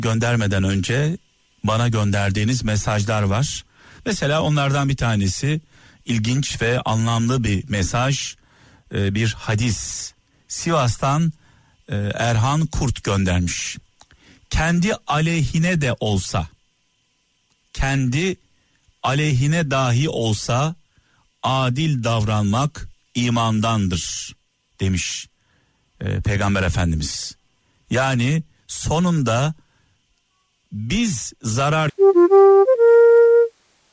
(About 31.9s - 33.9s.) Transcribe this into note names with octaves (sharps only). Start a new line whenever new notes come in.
G4
F4
G4
C5
A#4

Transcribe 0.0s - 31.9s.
göndermeden önce bana gönderdiğiniz mesajlar var. Mesela onlardan bir tanesi ilginç ve anlamlı bir mesaj, e, bir hadis. Sivas'tan e, Erhan Kurt göndermiş. Kendi aleyhine de olsa, kendi aleyhine dahi olsa adil davranmak imandandır demiş e, Peygamber Efendimiz. Yani sonunda biz zarar